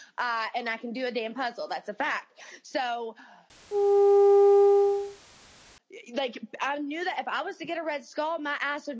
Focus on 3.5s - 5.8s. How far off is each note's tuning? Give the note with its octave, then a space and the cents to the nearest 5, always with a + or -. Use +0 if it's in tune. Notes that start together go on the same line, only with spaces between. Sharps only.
G4 +40